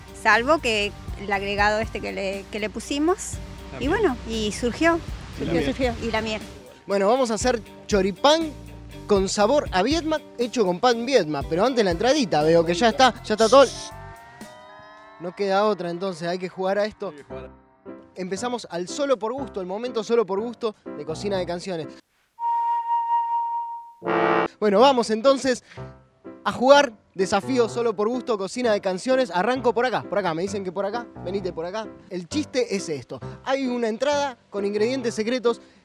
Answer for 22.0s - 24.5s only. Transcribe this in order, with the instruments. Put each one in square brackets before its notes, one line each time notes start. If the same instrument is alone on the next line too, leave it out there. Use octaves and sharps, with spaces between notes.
[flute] A#5
[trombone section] C#2 A2 F3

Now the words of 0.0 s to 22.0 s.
salvo que el agregado este que le, que le pusimos. Y bueno, y surgió, surgió, surgió. Y la miel. Bueno, vamos a hacer choripán con sabor a Viedma, hecho con pan Viedma. Pero antes la entradita, veo que ya está, ya está todo. No queda otra entonces, hay que jugar a esto. empezamos al solo por gusto, el momento solo por gusto de cocina de canciones.